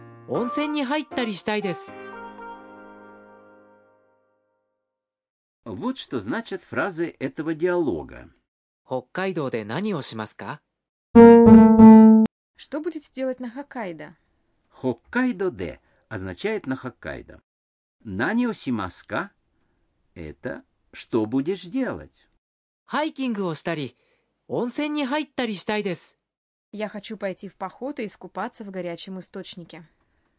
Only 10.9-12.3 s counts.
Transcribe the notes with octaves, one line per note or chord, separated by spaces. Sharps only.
A#3
A3
A3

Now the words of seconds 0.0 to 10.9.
温泉に入ったりしたいです Вот что значат фразы этого диалога. 北海道で何をしますか